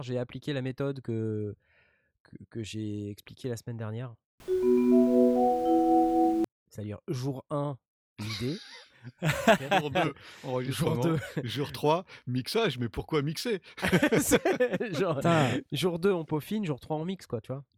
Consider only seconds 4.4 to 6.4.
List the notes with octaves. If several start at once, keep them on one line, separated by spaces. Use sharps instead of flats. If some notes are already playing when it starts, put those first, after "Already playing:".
F#4
B3
B3
E5
B4
B4
F#5
E4
E4
F#5
F#5
E4
A3